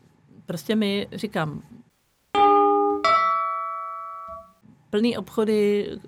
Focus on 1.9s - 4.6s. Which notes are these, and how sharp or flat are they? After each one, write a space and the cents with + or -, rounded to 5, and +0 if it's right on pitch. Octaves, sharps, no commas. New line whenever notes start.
D4 +35 G#4 -35
E5 +0 C#6 +45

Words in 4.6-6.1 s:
plný obchody